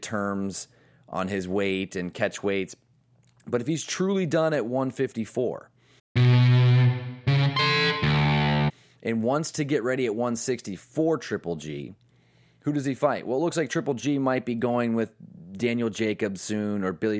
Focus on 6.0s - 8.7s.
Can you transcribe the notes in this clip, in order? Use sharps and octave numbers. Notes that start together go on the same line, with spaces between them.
B2
C#3
A4 C6
D2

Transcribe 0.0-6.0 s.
terms on his weight and catch weights. But if he's truly done at 154